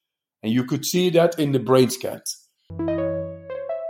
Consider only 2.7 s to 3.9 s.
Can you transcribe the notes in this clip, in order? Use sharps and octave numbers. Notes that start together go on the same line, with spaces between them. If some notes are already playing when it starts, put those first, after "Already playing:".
Already playing: F#2 E3
E4
D#5
C#5
C5
C#5
E5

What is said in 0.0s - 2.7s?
And you could see that in the brain scans.